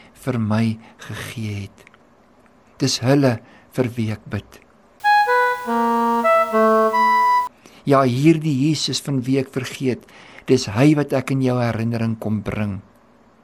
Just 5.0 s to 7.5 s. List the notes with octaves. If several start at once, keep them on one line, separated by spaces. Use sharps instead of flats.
G#5
B4
A#3
E5
A3
B5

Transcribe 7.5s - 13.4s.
Ja, hierdie Jesus van wie ek vergeet, dis hy wat ek in jou herinnering kom bring